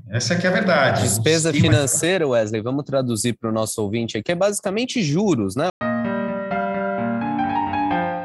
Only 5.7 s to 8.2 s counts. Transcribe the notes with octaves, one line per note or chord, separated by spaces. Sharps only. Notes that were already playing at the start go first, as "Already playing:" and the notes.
A#2 D#5
G3
G3
G3 F5
G3
A#2
D3 G#5
G2 G5
G#5
A#5
G2
G#5
F3 G5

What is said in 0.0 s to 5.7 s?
Essa é, é a verdade. Despesa financeira, Wesley, vamos traduzir para o nosso ouvinte aqui, é basicamente juros, né?